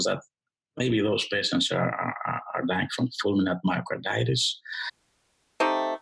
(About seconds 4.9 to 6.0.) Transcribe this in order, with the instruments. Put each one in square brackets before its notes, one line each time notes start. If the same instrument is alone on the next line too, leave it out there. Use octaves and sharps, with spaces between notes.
[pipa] A3 C4 D#4 G4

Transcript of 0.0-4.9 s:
that maybe those patients are, are, are dying from fulminant myocarditis